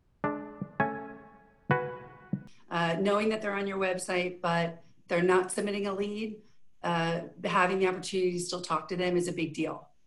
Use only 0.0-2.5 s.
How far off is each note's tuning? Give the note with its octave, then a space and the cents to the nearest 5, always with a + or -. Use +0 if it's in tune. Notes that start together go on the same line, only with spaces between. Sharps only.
G#3 +40 D4 +0
A3 +0 C#4 +0 G#5 +0
F#4 +0 B4 +0 G#5 +0